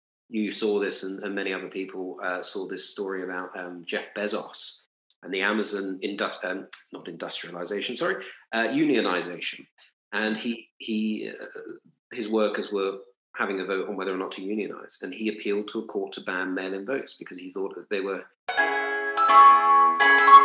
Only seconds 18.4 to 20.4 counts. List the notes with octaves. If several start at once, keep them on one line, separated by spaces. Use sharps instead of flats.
F#5
C#4 E4 G#4 G#5
E6
B3 E4 G#4 C#6
C#4 E4 G#4 B5
E6
C#6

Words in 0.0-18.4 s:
you saw this, and, and many other people uh, saw this story about um, Jeff Bezos and the Amazon um, not industrialization, sorry, uh, unionization. And he he uh, his workers were having a vote on whether or not to unionize, and he appealed to a court to ban mail-in votes because he thought that they were